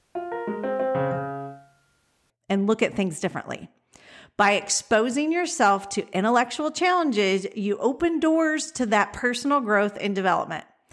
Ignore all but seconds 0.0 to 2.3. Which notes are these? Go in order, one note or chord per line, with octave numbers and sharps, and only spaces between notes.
F4
A#4
G#3
C4
C4
C#3
C#3